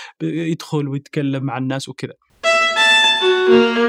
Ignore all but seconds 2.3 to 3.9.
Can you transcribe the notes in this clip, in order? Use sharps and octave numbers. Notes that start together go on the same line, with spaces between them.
E5
A5
F#4
A#3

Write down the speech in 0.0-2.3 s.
يدخل ويتكلم مع الناس وكذا.